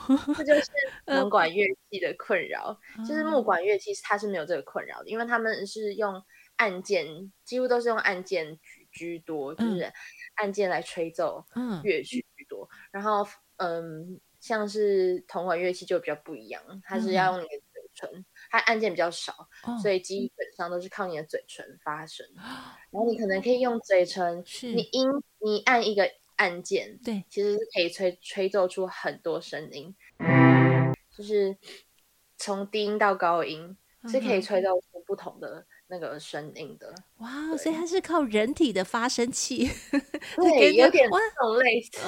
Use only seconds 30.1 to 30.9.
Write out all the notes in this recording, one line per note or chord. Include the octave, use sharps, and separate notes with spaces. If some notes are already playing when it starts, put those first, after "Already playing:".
C3 E3